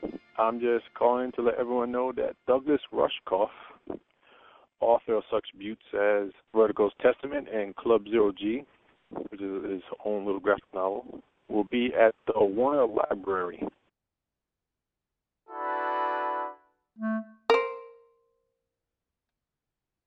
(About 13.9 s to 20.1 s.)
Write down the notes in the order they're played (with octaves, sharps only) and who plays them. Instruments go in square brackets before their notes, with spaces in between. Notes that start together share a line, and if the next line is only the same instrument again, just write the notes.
[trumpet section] D4 E4 F#4 A4 B4
[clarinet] A3
[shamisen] A#4 C5